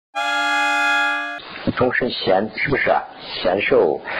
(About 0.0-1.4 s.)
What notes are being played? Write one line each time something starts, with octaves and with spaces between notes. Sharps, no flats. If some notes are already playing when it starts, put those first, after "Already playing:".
D4 F5 G#5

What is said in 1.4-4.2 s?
终身贤是不是啊？贤受